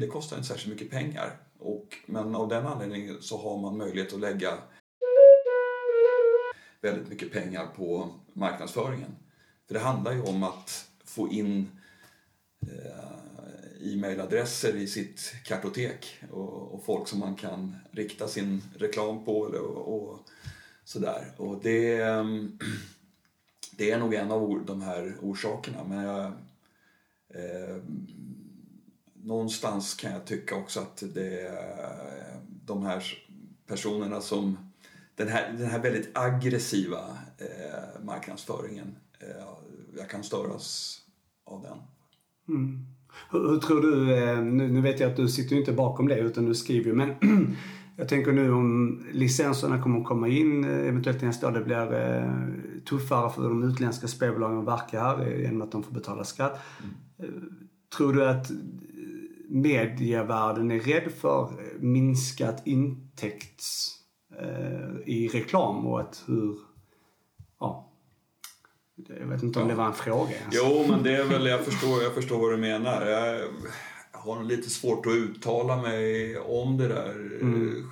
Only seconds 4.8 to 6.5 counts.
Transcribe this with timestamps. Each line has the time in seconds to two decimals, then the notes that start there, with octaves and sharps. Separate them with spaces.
5.02 B4
5.16 C#5
5.45 B4
5.89 A#4
6.04 B4
6.18 A#4
6.32 B4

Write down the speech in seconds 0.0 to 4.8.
det, kostar inte särskilt mycket pengar. Och, men av den anledningen så har man möjlighet att lägga